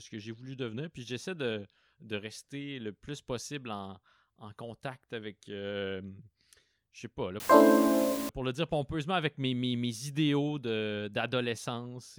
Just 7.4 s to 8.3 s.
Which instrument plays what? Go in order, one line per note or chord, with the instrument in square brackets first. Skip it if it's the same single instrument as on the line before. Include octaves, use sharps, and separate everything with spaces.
[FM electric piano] A3 C#4 D4 E4 C5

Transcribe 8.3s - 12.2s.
pour le dire pompeusement, avec mes, mes, mes idéaux d'adolescence